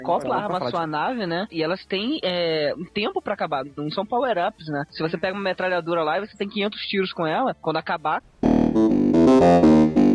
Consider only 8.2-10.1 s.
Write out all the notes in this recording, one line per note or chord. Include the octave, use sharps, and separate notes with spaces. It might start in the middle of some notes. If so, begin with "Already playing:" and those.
D#1
A2
G1
E2
C3
F2
D#2
G1